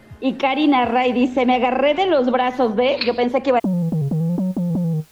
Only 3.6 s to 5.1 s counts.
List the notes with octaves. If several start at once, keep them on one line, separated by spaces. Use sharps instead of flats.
F#3
F3
E3
D#3
C#3
D#3
E3
F3
F#3
F3
E3
F3
E3
D#3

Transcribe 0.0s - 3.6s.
y Cari narra y dice, me agarré de los brazos de, yo pensé que iba